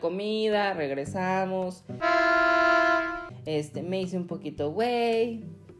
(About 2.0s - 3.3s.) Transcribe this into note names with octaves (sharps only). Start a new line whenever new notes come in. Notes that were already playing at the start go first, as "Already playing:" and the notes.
E4 F4